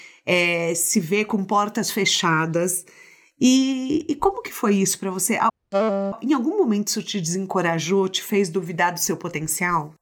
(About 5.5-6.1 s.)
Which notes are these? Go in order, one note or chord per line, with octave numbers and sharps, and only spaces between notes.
G3
A3
G3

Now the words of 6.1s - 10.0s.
Em algum momento isso te desencorajou, te fez duvidar do seu potencial?